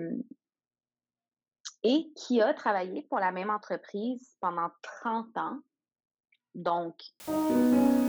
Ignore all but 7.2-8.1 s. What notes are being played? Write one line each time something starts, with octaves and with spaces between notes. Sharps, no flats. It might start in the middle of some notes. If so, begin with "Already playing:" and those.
D#4
B3
C#4